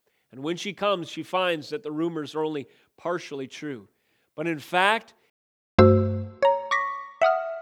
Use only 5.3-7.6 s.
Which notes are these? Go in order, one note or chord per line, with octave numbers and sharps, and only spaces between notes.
G2 A3 F#4 C5 E6
C#5 A#5
C#6 D6 A#6 B6
E5 F#5 D#6 F6